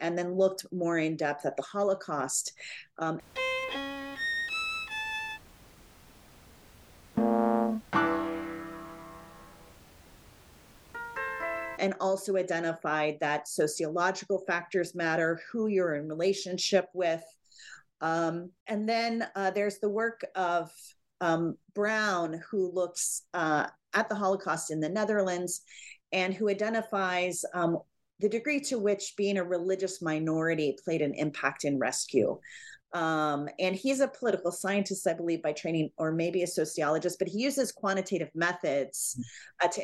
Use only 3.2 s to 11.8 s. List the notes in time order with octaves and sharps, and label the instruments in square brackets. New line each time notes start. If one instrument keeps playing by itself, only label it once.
[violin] C5
C#4
A#6
E6
A5
[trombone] A#2 [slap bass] A3 B3
[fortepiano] E2 G2 E3 A5 D6 F#6
[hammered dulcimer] A#4
A4 C5 A5 A#5
E4 E5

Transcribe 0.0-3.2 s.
and then looked more in depth at the Holocaust um,